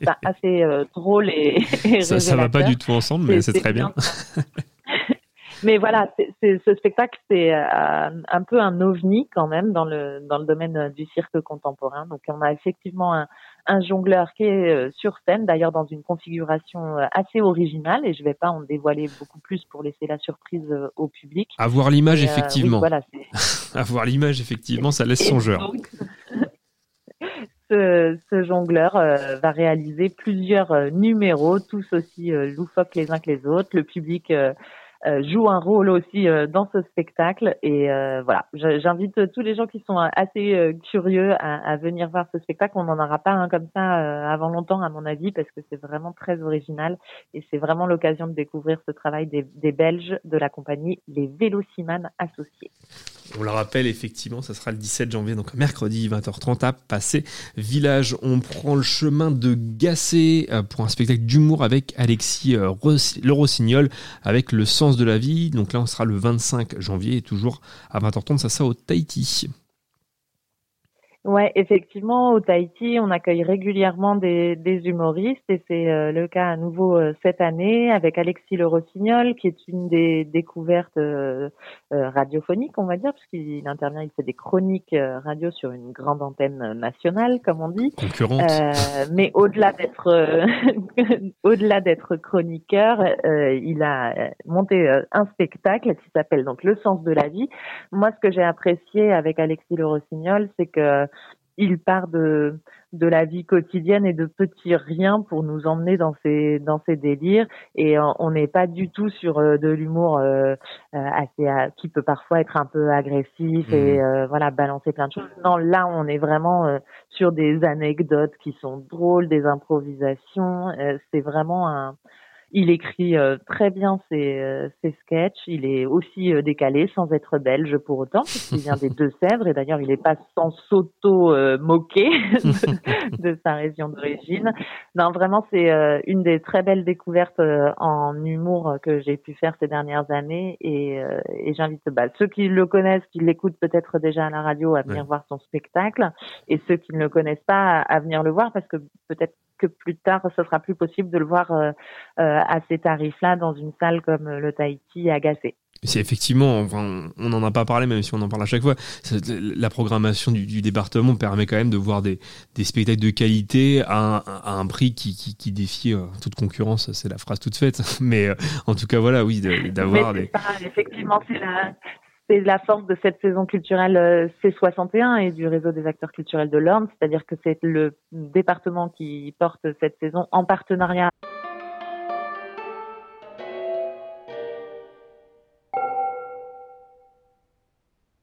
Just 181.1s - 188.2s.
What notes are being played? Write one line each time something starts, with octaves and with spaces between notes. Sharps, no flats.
D5
F4
D#6
F4
D5
G4
A4
G#3
F#4 C5 C#5 E5 G#5
G#4
D4 G4 A#4
B4 G5